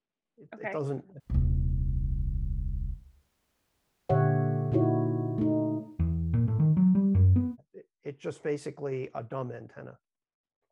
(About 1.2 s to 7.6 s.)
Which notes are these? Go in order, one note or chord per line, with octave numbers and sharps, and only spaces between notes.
D#1 C2
A#2 D3 G4 C#5 E5 F#5
A#2 D#4 E4 F#4 C#5
A3 D#4
E2
A#2
A2
D#3
F#3
G3
F#2
B3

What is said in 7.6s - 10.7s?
it- it's just basically a dumb antenna.